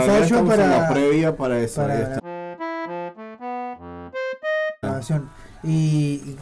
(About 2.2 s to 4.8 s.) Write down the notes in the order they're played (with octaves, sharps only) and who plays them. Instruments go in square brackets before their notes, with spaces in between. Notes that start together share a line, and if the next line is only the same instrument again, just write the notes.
[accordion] F3
E4
F3
A3
B3
F2
C5
D#5